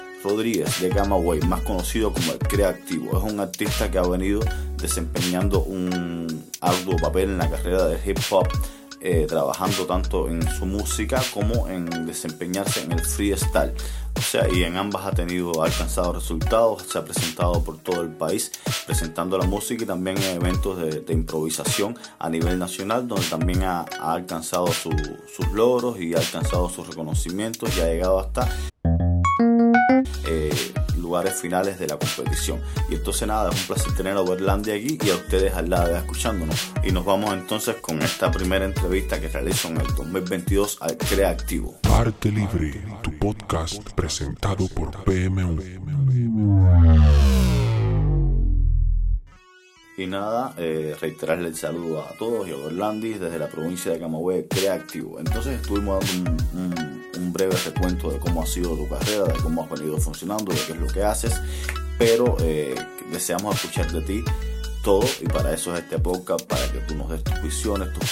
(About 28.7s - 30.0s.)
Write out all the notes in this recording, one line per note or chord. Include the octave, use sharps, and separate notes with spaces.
E2
F2
C#6
A#3
A#3
F#5
C4